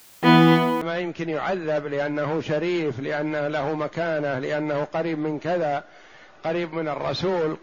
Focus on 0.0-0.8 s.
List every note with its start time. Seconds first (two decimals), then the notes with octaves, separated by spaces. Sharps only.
0.23 E3 B3